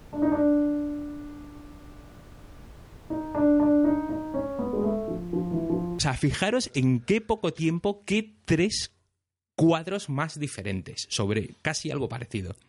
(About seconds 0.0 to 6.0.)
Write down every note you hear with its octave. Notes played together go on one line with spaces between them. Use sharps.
D4
D#4
D4
D#4
D4
D4
D#4
D#4
C#4
B3
G#3
A3
F3
F3
E3
F3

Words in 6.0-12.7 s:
sea, fijaros en qué poco tiempo, qué tres cuadros más diferentes sobre casi algo parecido.